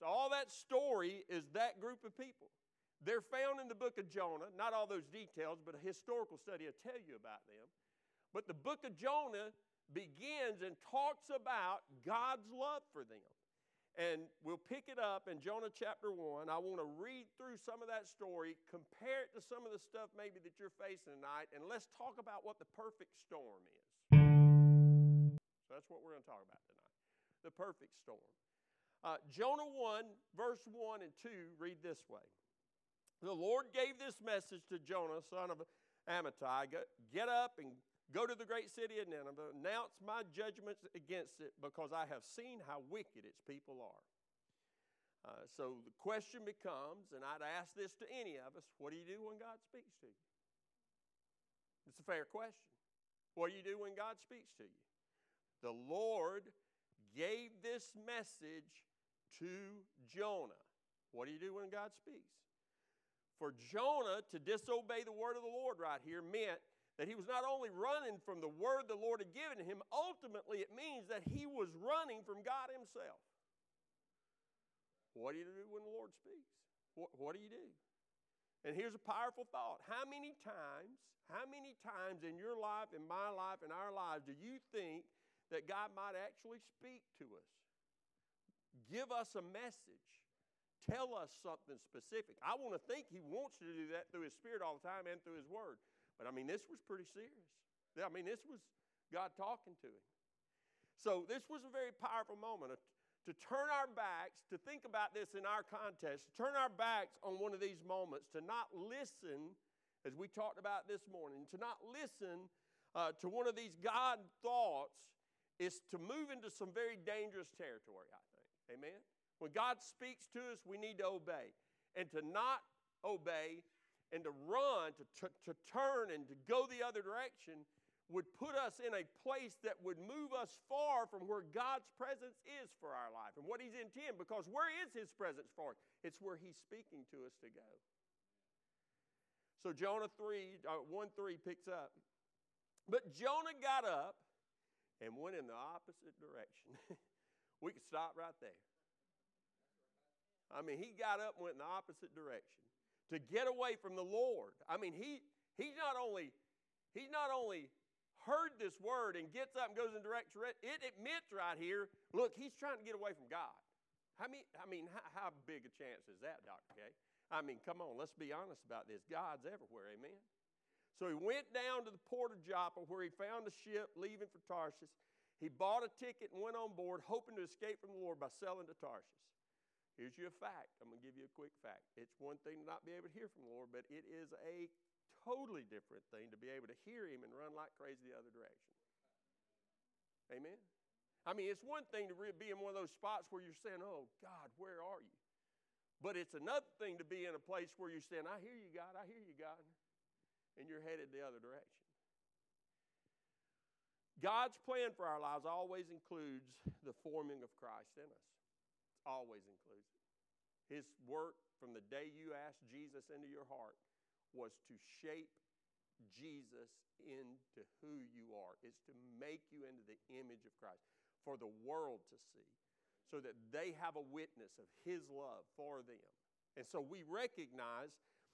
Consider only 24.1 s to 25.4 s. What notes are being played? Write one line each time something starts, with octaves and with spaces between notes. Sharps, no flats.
D3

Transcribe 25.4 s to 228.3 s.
So that's what we're going to talk about tonight the perfect storm. Uh, Jonah 1, verse 1 and 2 read this way The Lord gave this message to Jonah, son of Amittai Get up and go to the great city of Nineveh, announce my judgments against it, because I have seen how wicked its people are. Uh, so the question becomes, and I'd ask this to any of us what do you do when God speaks to you? It's a fair question. What do you do when God speaks to you? The Lord gave this message to Jonah. What do you do when God speaks? For Jonah to disobey the word of the Lord right here meant that he was not only running from the word the Lord had given him, ultimately it means that he was running from God himself. What do you do when the Lord speaks? What, what do you do? And here's a powerful thought. How many times, how many times in your life, in my life, in our lives, do you think that God might actually speak to us? Give us a message. Tell us something specific. I want to think He wants to do that through His Spirit all the time and through His Word. But I mean, this was pretty serious. I mean, this was God talking to him. So this was a very powerful moment to turn our backs, to think about this in our context, to turn our backs on one of these moments, to not listen, as we talked about this morning, to not listen uh, to one of these God thoughts is to move into some very dangerous territory, I think. Amen? When God speaks to us, we need to obey. And to not obey and to run, to, to, to turn and to go the other direction would put us in a place that would move us far from where God's presence is for our life and what He's intended. Because where is His presence for? us? It's where He's speaking to us to go. So Jonah 3, uh, 1 3 picks up. But Jonah got up and went in the opposite direction. we could stop right there. I mean, he got up and went in the opposite direction to get away from the Lord. I mean, he, he's not only he's not only heard this word and gets up and goes in direct it admits right here, look, he's trying to get away from God. How many, I mean, how, how big a chance is that, Dr. K? I mean, come on, let's be honest about this. God's everywhere, amen? So he went down to the port of Joppa where he found a ship leaving for Tarshish. He bought a ticket and went on board, hoping to escape from the Lord by selling to Tarshish. Here's you a fact. I'm going to give you a quick fact. It's one thing to not be able to hear from the Lord, but it is a totally different thing to be able to hear Him and run like crazy the other direction. Amen? I mean, it's one thing to be in one of those spots where you're saying, Oh, God, where are you? But it's another thing to be in a place where you're saying, I hear you, God, I hear you, God, and you're headed the other direction. God's plan for our lives always includes the forming of Christ in us always includes it. His work from the day you asked Jesus into your heart was to shape Jesus into who you are. It's to make you into the image of Christ for the world to see so that they have a witness of His love for them. And so we recognize